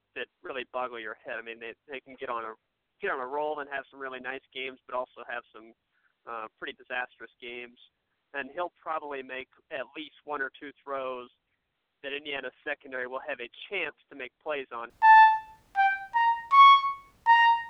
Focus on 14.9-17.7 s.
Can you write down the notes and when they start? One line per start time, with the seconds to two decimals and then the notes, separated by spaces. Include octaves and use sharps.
15.03 A5
15.77 G5
16.15 A#5
16.52 C#6
17.27 A#5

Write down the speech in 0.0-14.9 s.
that really boggle your head. I mean, they they can get on a get on a roll and have some really nice games, but also have some uh, pretty disastrous games. And he'll probably make at least one or two throws that Indiana secondary will have a chance to make plays on.